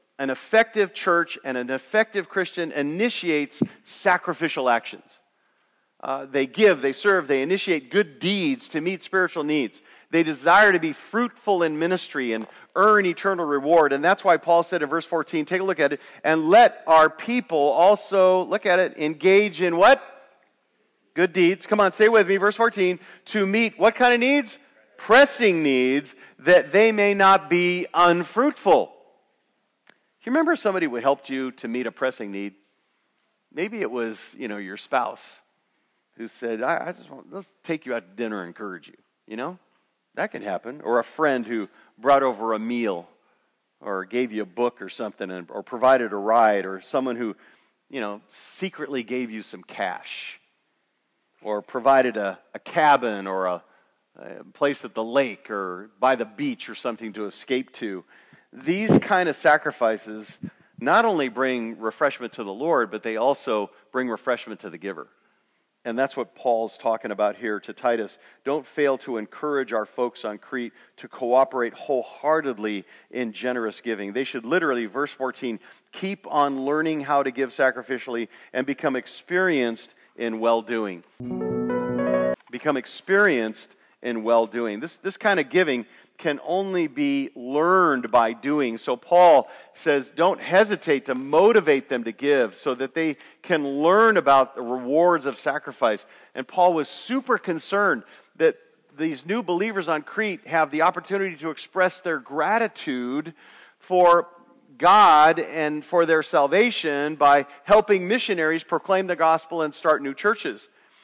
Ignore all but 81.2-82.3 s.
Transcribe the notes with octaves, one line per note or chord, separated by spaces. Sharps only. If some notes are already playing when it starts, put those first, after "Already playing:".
Already playing: B2
F#3
A4
B2
F#3 B4
B2
C#5
F#3 D#5
C#5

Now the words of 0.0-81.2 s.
an effective church and an effective Christian initiates sacrificial actions. Uh, they give, they serve, they initiate good deeds to meet spiritual needs. They desire to be fruitful in ministry and earn eternal reward. And that's why Paul said in verse 14, take a look at it, and let our people also, look at it, engage in what? Good deeds. Come on, stay with me. Verse 14, to meet what kind of needs? Pressing needs, that they may not be unfruitful you remember somebody who helped you to meet a pressing need? Maybe it was, you know, your spouse who said, I, I just want, let's take you out to dinner and encourage you. You know? That can happen. Or a friend who brought over a meal or gave you a book or something and, or provided a ride or someone who, you know, secretly gave you some cash or provided a, a cabin or a, a place at the lake or by the beach or something to escape to these kind of sacrifices not only bring refreshment to the Lord, but they also bring refreshment to the giver. And that's what Paul's talking about here to Titus. Don't fail to encourage our folks on Crete to cooperate wholeheartedly in generous giving. They should literally, verse 14, keep on learning how to give sacrificially and become experienced in well doing.